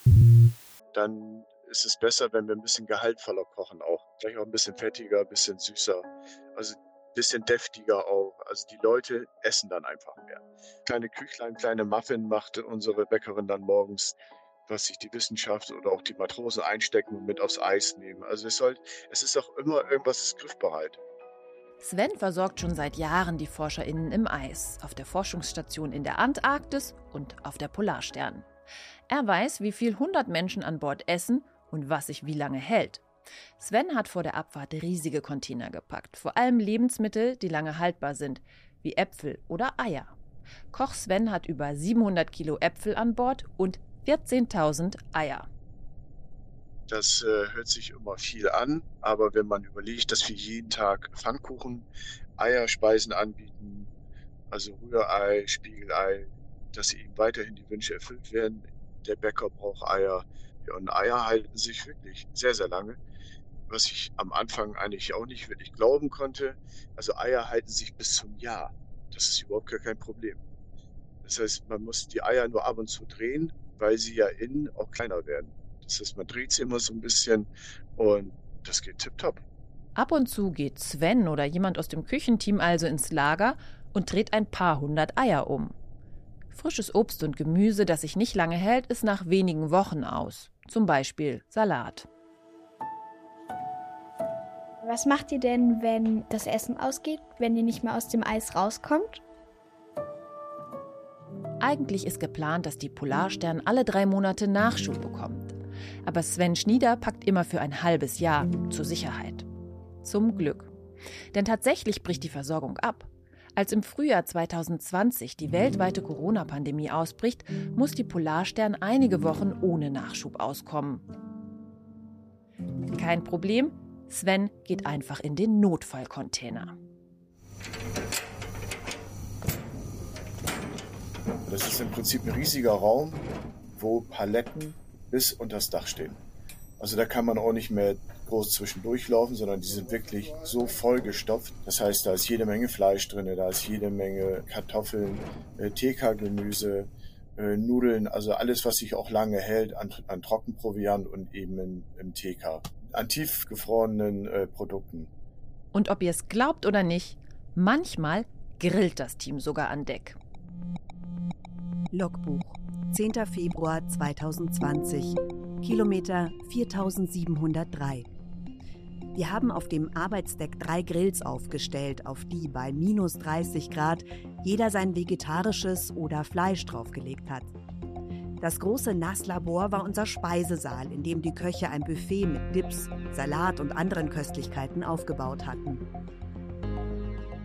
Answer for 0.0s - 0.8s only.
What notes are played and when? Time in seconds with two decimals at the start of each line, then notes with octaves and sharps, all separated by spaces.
0.06 B2
0.11 F#2
0.16 A2
0.21 A#2